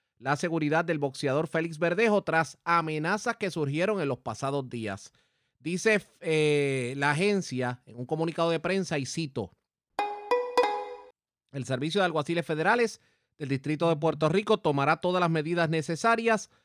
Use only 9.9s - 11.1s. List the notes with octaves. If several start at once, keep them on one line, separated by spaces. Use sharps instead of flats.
G#4
B4
B4
G#4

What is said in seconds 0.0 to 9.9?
la seguridad del boxeador Félix Verdejo tras amenazas que surgieron en los pasados días. Dice eh, la agencia en un comunicado de prensa, y cito,